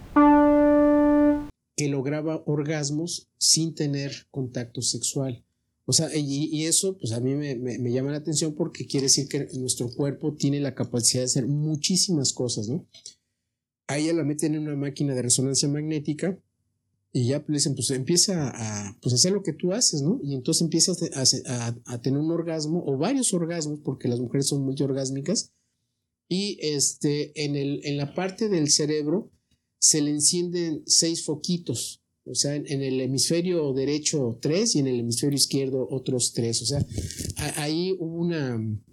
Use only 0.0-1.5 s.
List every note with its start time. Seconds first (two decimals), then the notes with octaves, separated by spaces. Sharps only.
0.16 D4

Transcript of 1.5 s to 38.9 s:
que lograba orgasmos sin tener contacto sexual. O sea, y, eso pues a mí me, llama la atención porque quiere decir que nuestro cuerpo tiene la capacidad de hacer muchísimas cosas, ¿no? A ella la meten en una máquina de resonancia magnética y ya le dicen, pues empieza a pues, hacer lo que tú haces, ¿no? Y entonces empiezas a, tener un orgasmo o varios orgasmos, porque las mujeres son multiorgásmicas. Y este, en, el, en la parte del cerebro se le encienden seis foquitos. O sea, en, el hemisferio derecho tres y en el hemisferio izquierdo otros tres. O sea, ahí hubo, una,